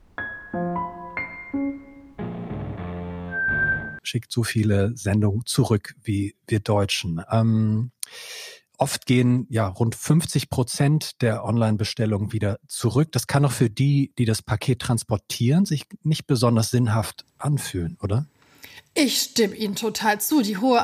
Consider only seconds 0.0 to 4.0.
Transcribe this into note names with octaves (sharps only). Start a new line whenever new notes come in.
G#6
F3
B5
C7
C#4
A#2 F3 G#3
C2 G#2 D3
F2
G6
G#1 D2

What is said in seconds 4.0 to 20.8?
schickt so viele Sendungen zurück wie wir Deutschen. Ähm, oft gehen ja rund 50 Prozent der Online-Bestellungen wieder zurück. Das kann auch für die, die das Paket transportieren, sich nicht besonders sinnhaft anfühlen, oder? Ich stimme Ihnen total zu. Die hohe